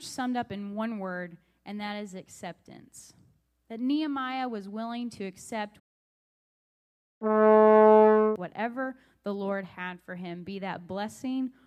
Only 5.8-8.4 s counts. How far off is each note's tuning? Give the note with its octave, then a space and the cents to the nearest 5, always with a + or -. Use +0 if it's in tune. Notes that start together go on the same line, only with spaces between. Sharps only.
A3 -35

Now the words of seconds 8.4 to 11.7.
whatever the Lord had for him, be that blessing